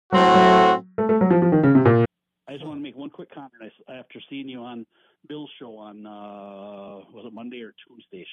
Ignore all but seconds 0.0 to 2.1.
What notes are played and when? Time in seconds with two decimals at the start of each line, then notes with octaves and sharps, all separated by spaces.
0.12 A2 F#3 A3 C4 F#4
0.34 F#3
0.98 A3
1.09 A3
1.21 F#3
1.31 F3
1.42 F3
1.52 D#3
1.63 C#3
1.75 C3
1.85 A#2